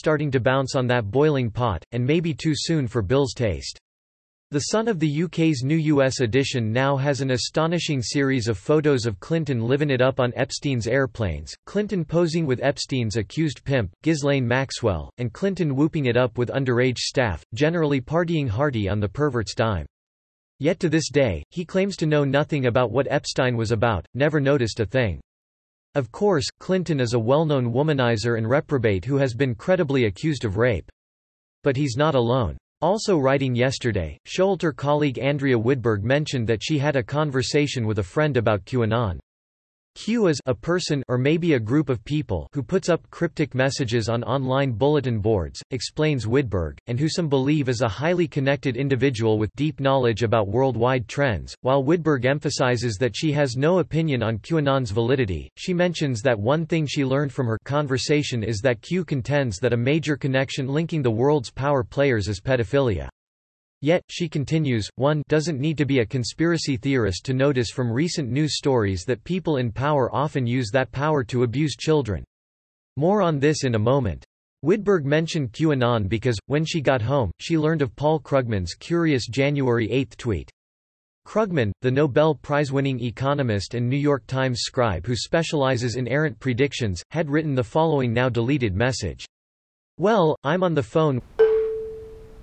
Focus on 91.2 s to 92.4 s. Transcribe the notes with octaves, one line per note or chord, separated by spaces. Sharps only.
A4